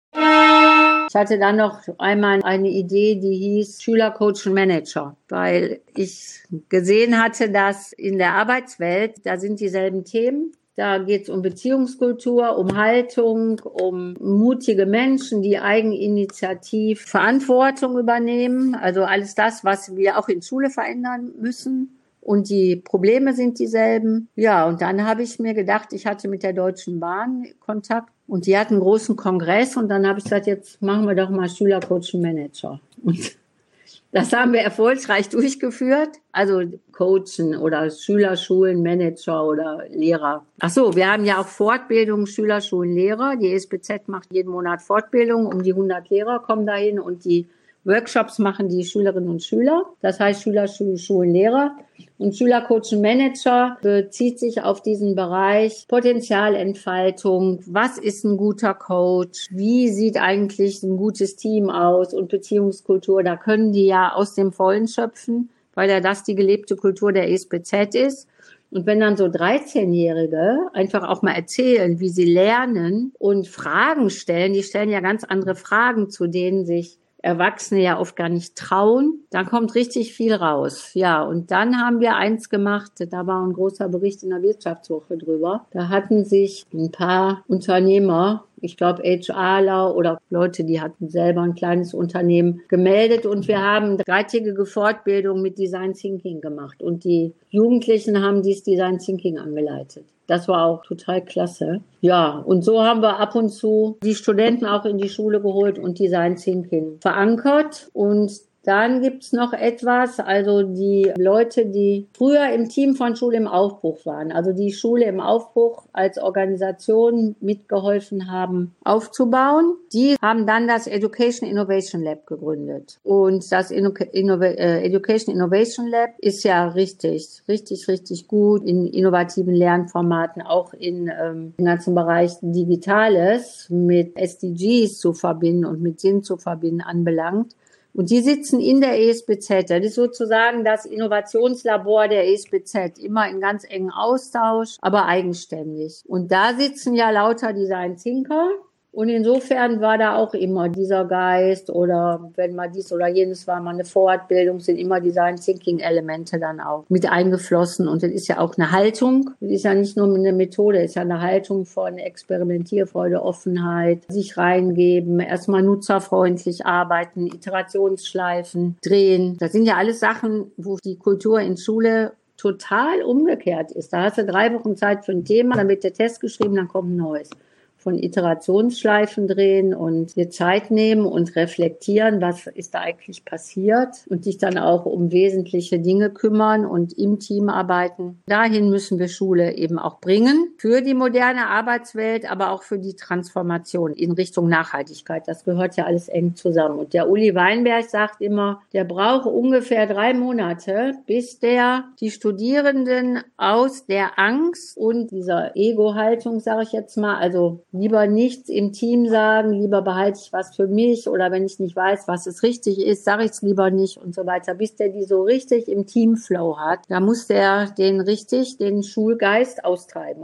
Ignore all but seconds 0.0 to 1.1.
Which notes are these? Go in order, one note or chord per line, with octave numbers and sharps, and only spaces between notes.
D#4 A5 E6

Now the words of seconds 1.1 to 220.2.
Ich hatte dann noch einmal eine Idee, die hieß Schüler, Coach und Manager, weil ich gesehen hatte, dass in der Arbeitswelt, da sind dieselben Themen. Da geht es um Beziehungskultur, um Haltung, um mutige Menschen, die eigeninitiativ Verantwortung übernehmen. Also alles das, was wir auch in Schule verändern müssen und die Probleme sind dieselben. Ja, und dann habe ich mir gedacht, ich hatte mit der Deutschen Bahn Kontakt und die hatten einen großen Kongress und dann habe ich gesagt, jetzt machen wir doch mal Schüler, Coach und Manager. Und das haben wir erfolgreich durchgeführt. Also Coachen oder Schülerschulen, Manager oder Lehrer. Ach so, wir haben ja auch Fortbildung Schülerschulen, Lehrer. Die SBZ macht jeden Monat Fortbildung. Um die 100 Lehrer kommen dahin und die Workshops machen die Schülerinnen und Schüler, das heißt Schüler, Schul Schullehrer. Und Schülercoach und Manager bezieht sich auf diesen Bereich Potenzialentfaltung. Was ist ein guter Coach? Wie sieht eigentlich ein gutes Team aus und Beziehungskultur? Da können die ja aus dem Vollen schöpfen, weil ja das die gelebte Kultur der ESBZ ist. Und wenn dann so 13-Jährige einfach auch mal erzählen, wie sie lernen und Fragen stellen, die stellen ja ganz andere Fragen, zu denen sich Erwachsene ja oft gar nicht trauen. Da kommt richtig viel raus. Ja, und dann haben wir eins gemacht, da war ein großer Bericht in der Wirtschaftswoche drüber. Da hatten sich ein paar Unternehmer ich glaube, HRler oder Leute, die hatten selber ein kleines Unternehmen gemeldet und wir haben dreitägige Fortbildung mit Design Thinking gemacht und die Jugendlichen haben dies Design Thinking angeleitet. Das war auch total klasse. Ja, und so haben wir ab und zu die Studenten auch in die Schule geholt und Design Thinking verankert. Und dann gibt's noch etwas, also die Leute, die früher im Team von Schule im Aufbruch waren, also die Schule im Aufbruch als Organisation mitgeholfen haben aufzubauen, die haben dann das Education Innovation Lab gegründet. Und das Inno Inno äh, Education Innovation Lab ist ja richtig, richtig, richtig gut in innovativen Lernformaten, auch in ähm, im ganzen Bereich Digitales mit SDGs zu verbinden und mit Sinn zu verbinden anbelangt. Und die sitzen in der ESBZ. Das ist sozusagen das Innovationslabor der ESBZ. Immer in ganz engen Austausch, aber eigenständig. Und da sitzen ja lauter Design Thinker und insofern war da auch immer dieser Geist oder wenn mal dies oder jenes war, mal eine Fortbildung, sind immer Design Thinking Elemente dann auch mit eingeflossen. Und das ist ja auch eine Haltung. Das ist ja nicht nur eine Methode, ist ja eine Haltung von Experimentierfreude, Offenheit, sich reingeben, erstmal nutzerfreundlich arbeiten, Iterationsschleifen drehen. Das sind ja alles Sachen, wo die Kultur in Schule total umgekehrt ist. Da hast du drei Wochen Zeit für ein Thema, dann wird der Test geschrieben, dann kommt ein neues von Iterationsschleifen drehen und dir Zeit nehmen und reflektieren, was ist da eigentlich passiert und dich dann auch um wesentliche Dinge kümmern und im Team arbeiten. Dahin müssen wir Schule eben auch bringen für die moderne Arbeitswelt, aber auch für die Transformation in Richtung Nachhaltigkeit. Das gehört ja alles eng zusammen. Und der Uli Weinberg sagt immer, der braucht ungefähr drei Monate, bis der die Studierenden aus der Angst und dieser Ego-Haltung, sage ich jetzt mal, also lieber nichts im Team sagen, lieber behalte ich was für mich oder wenn ich nicht weiß, was es richtig ist, sage ich es lieber nicht und so weiter, bis der die so richtig im Teamflow hat. Da muss der den richtig, den Schulgeist austreiben.